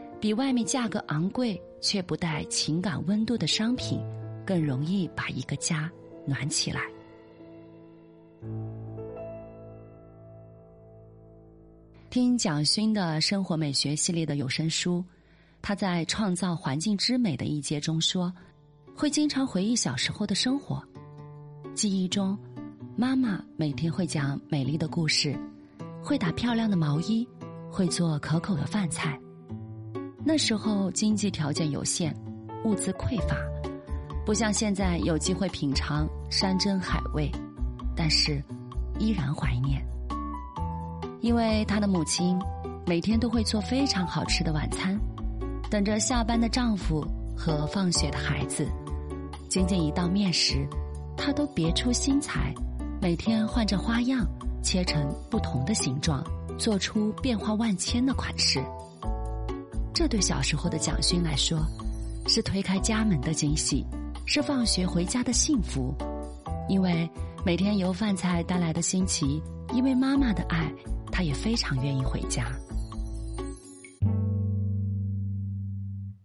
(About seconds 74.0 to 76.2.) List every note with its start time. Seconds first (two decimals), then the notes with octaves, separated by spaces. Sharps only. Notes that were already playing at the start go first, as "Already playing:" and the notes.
74.02 G2 A3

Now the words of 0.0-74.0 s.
比外面价格昂贵却不带情感温度的商品，更容易把一个家暖起来。听蒋勋的生活美学系列的有声书，他在《创造环境之美》的一节中说。会经常回忆小时候的生活，记忆中，妈妈每天会讲美丽的故事，会打漂亮的毛衣，会做可口的饭菜。那时候经济条件有限，物资匮乏，不像现在有机会品尝山珍海味，但是依然怀念，因为她的母亲每天都会做非常好吃的晚餐，等着下班的丈夫和放学的孩子。仅仅一道面食，他都别出心裁，每天换着花样切成不同的形状，做出变化万千的款式。这对小时候的蒋勋来说，是推开家门的惊喜，是放学回家的幸福。因为每天由饭菜带来的新奇，因为妈妈的爱，他也非常愿意回家。